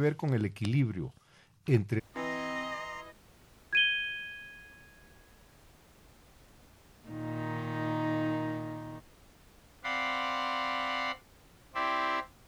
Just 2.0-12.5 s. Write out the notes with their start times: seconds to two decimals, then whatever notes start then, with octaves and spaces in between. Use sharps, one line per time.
2.16 E3 C4 D#5 A#5 C6
3.73 G#6 D#7 G7
7.08 A#2 D#3 D#4
9.84 C4 D5 F5 F#5 B5 C6
11.75 C4 E4 G4 C5 D5 E5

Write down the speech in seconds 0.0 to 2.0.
ver con el equilibrio entre